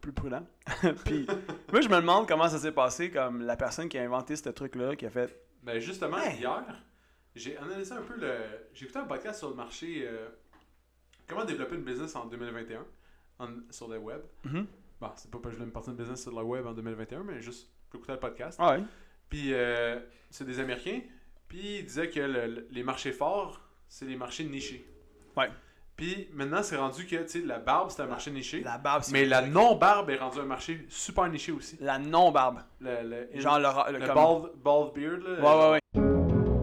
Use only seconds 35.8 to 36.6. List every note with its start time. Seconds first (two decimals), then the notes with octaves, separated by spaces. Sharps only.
35.94 E1 F2 G#3 C#4
36.14 E2
36.29 G#2 B2 G#3
36.46 B1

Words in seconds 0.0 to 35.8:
plus prudent. puis moi, je me demande comment ça s'est passé, comme la personne qui a inventé ce truc-là, qui a fait Ben justement, Hey! hier, j'ai analysé un peu le. J'ai écouté un podcast sur le marché euh, Comment développer une business en 2021 en- sur le web. Mhm. Bon, c'est pas parce que je voulais me partir une business sur le web en 2021, mais juste écouter le podcast. Ah ouais. Puis euh, c'est des Américains. Puis ils disaient que le- le- les marchés forts, c'est les marchés nichés. Ouais. Puis maintenant, c'est rendu que tu sais, la barbe, c'est un marché niché. La barbe, c'est mais la non-barbe est rendue un marché super niché aussi. La non-barbe. Le, le, Genre le, le- bald, bald beard, là. Ouais,